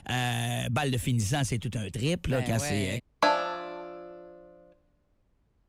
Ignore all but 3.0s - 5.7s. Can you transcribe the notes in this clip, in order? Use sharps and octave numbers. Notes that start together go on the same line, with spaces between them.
F3 D4 E5 G#5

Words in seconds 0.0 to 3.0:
Euh, balle de finissant, c'est tout un trip. Là, Ben quand ouais.